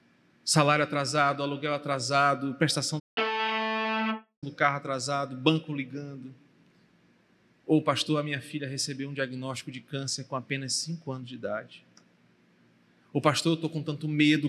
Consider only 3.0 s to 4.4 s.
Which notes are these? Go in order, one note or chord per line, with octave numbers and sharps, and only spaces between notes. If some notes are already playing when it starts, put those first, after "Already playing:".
A3 A4